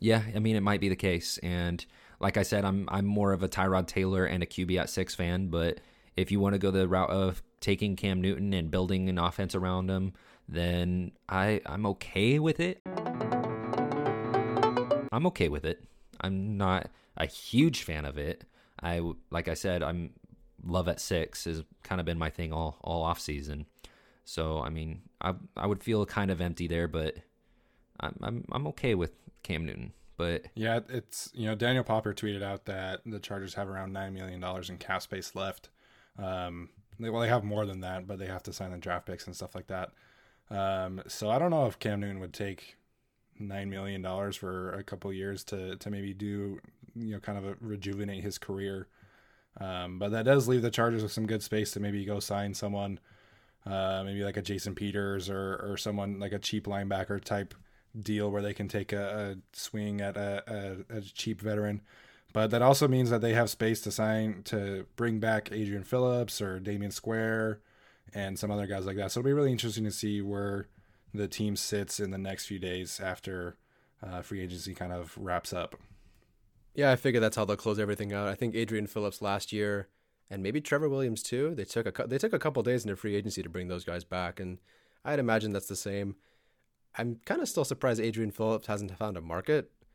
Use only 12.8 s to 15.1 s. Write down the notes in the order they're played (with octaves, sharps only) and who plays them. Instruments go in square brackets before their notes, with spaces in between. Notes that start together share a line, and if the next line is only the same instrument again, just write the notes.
[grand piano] F#3
[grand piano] E3 [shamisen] A3
[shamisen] B3
[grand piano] B2
[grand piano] A2 [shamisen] A3
[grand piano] B2 [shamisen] B3
[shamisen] A3
[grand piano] A2
B2
[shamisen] A3
[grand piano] D3 [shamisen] B3
[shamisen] C#4
[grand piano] D3
[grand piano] A2 [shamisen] G4
[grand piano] B2
[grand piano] A2 [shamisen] G4
[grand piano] B2
[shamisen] G4
[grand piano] B2 [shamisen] A4
[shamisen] B4
[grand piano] B2
[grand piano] C#3 [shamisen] D5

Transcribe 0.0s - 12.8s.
yeah, I mean, it might be the case. And like I said, I'm I'm more of a Tyrod Taylor and a QB at six fan. But if you want to go the route of taking Cam Newton and building an offense around him, then I I'm okay with it.